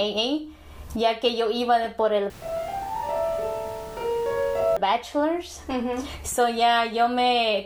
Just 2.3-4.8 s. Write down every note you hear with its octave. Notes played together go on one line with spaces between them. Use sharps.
E5
F5
G5
A5
A#5
D5
E5
D5
A4
A#4
C#5
E5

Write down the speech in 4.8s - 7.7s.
bachelor's. So ya yo me